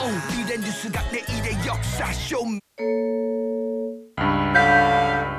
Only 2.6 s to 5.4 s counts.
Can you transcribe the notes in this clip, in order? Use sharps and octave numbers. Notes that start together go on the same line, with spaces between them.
A#3 A4 C#5
C#2 G2 B5
D3 F#3 F5 G6 B6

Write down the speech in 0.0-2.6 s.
오늘의 뉴스가 내일의 역사 Show Me